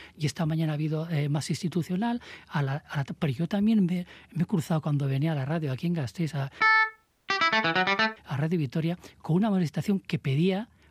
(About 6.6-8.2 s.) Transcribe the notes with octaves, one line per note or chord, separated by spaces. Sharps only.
A4
G4
E4
A3
E3
F#3
G3
A3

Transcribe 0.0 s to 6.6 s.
y esta mañana ha habido eh, más institucional, pero yo también me, me cruzado cuando venía a la radio aquí en Gasteiz, a,